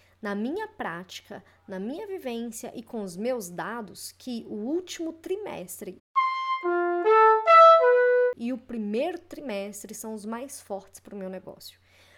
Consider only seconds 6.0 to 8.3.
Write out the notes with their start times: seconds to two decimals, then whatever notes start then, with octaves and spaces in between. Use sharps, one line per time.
6.16 C6
6.65 F4
7.04 A4
7.46 E5
7.81 B4